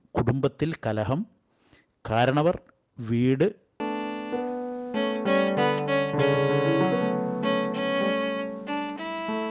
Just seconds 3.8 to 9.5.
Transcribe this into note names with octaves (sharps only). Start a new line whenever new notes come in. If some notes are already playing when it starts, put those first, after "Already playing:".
Already playing: A3 B3 D4
B3
A3 C#4
G3 C#4
D3 B3
C#4
D3
C#3 C#4
C#3
D3
E3
F#3
B3
A3
A3 C#4
C#4
G3
A3
D4
E4
A3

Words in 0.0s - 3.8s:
കുടുംബത്തിൽ കലഹം. കാരണവർ വീട്